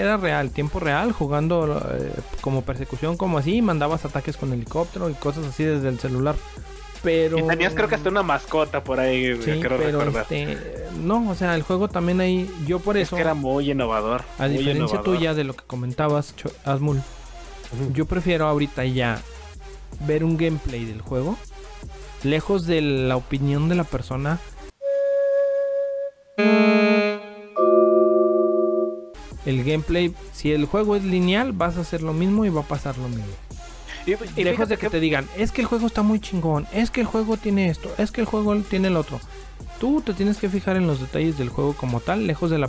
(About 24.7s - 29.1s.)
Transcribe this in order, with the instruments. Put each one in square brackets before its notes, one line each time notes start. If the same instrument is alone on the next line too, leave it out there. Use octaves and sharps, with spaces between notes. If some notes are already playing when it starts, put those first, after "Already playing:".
[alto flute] C#5
[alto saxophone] G#3 [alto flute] A3
[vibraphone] A3 F4 F#4 C5 D#5 D6